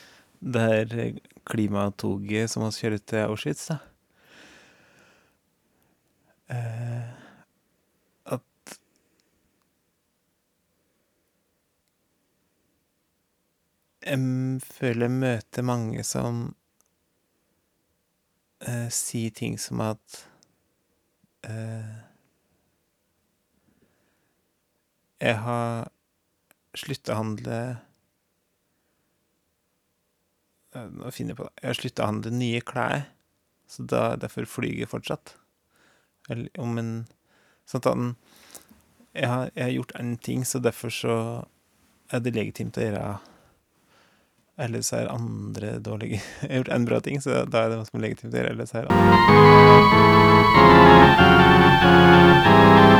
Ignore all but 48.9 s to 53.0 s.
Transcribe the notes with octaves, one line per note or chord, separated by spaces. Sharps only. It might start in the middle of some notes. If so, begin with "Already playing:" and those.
Already playing: G2 F3 A#3
A#5 C6
G#2 D#3 G#3 B3 C#6
C6
B5 C#6
G#2 E3 A3
E2 C#3 F3 G#3 C4 A#5 C6
A5 B5
G#5 A#5
G5 A5
F2 C#3 F#3 F5 G5
G5 A5
G5 A5
F2 C#3 F3 F#5 G#5
G5 A5
G#2 E3 G3 C4 G#5 A#5
G5 A5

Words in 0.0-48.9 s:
det her klimatoget som vi kjører til Auschwitz, da. Eh, at Jeg føler jeg møter mange som eh, sier ting som at eh, Jeg har slutta å handle eh, Nå finner jeg på det. Jeg har slutta å handle nye klær, så da, derfor flyr jeg fortsatt. Eller om en Sånn at jeg har, jeg har gjort en ting, så derfor så er det legitimt å gjøre Ellers er andre dårlige. Jeg har gjort en bra ting, så da er det legitimt å gjøre, ellers er